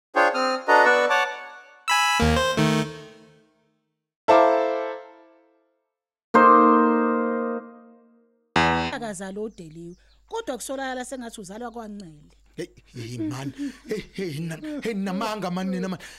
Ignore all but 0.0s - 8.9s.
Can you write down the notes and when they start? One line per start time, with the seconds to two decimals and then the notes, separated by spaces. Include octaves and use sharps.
0.16 D4 F4 G#4 C5 C#5 G5
0.34 C4 D#6 F6
0.68 D4 F#4 A4 B4 D#5 A#5
0.85 B3 B4 D5 C#6 E6
1.10 C#5 F#5 A5 D6
1.88 G#5 B5 E6
2.20 D#2 A#3
2.36 C5
2.57 D#3 A3
4.28 E4 A4 C5 F5 A#5 D6
6.34 A#3 D#4 C5
8.56 E2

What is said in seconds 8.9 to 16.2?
akazalo udeliwe. Kodwa kusolakala sengathi uzalwa kwancele. hey hey man hey hey na- hey namanga man nina man